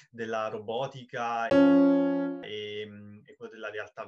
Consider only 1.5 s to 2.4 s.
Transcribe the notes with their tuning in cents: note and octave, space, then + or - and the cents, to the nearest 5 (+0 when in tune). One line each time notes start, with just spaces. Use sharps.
F3 +0 C#4 +0